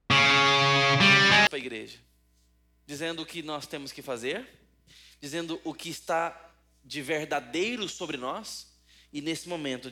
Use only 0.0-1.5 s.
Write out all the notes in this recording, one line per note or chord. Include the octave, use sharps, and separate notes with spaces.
C#3
G3
G#3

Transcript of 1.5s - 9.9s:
para a igreja, dizendo o que nós temos que fazer, dizendo o que está de verdadeiro sobre nós, e nesse momento